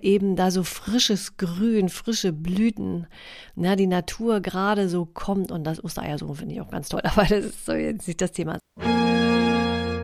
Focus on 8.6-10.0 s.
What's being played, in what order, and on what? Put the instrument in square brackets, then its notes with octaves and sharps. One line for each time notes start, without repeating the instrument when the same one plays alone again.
[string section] F2 A#3 G#5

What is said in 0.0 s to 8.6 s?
eben da so frisches Grün, frische Blüten, na, die Natur gerade so kommt. Und das Ostereiersuchen finde ich auch ganz toll, aber das soll jetzt nicht das Thema